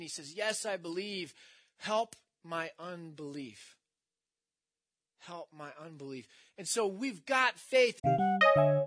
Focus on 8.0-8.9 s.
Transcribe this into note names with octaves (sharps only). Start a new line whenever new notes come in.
C3 D#3 G4 F5
G3 F#5
C#5 D#5 G#5 D#6 E6
D3 E5 G#5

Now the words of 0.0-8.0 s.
And he says, yes, I believe. Help my unbelief. Help my unbelief. And so we've got faith.